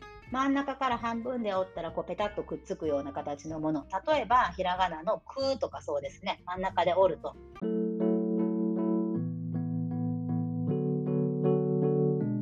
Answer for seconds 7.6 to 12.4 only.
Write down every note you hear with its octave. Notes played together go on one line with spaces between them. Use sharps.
F#3 A3 E4 A4
F#3 A3 E4 A4
F#3 A3 E4 A4
F#3 A3 E4 A4
A2 E3 B3
A2 E3 B3
A2 E3 B3
A2 E3 B3
D3 F#3 B3 F#4 A4
D3 F#3 B3 F#4 A4
D3 F#3 B3 F#4 A4
D3 F#3 B3 F#4 A4
B2 G#3 D4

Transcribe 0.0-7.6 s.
真ん中から半分で折ったらこうペタッとくっつくような形のもの例えばひらがなの「く」とかそうですね真ん中で折ると、